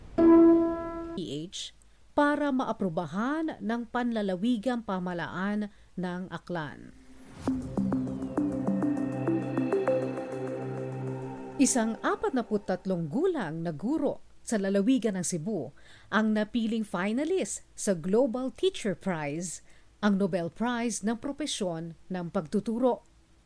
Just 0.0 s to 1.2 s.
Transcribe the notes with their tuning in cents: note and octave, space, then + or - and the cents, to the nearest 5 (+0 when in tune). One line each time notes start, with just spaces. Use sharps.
E4 +20